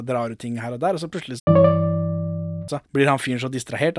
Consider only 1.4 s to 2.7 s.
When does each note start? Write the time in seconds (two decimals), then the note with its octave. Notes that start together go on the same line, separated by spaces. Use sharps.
1.47 G2 E3 D5
1.55 C#5
1.64 D5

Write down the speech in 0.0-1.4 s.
drar ut ting her og der, og så plutselig